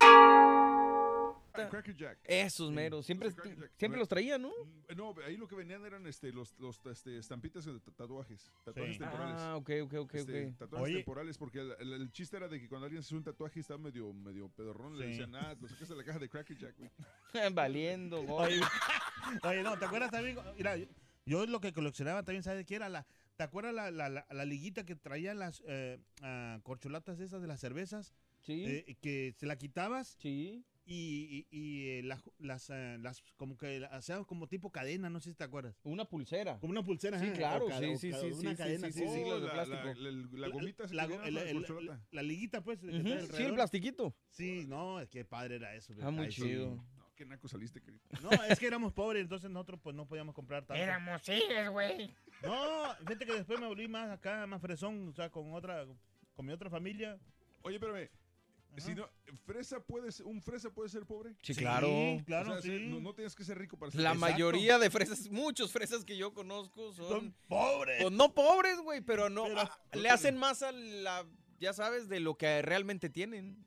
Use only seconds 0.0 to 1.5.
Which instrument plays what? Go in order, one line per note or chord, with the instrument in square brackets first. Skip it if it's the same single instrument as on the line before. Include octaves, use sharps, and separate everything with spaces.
[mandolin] A#3 C#4 G#4 A#4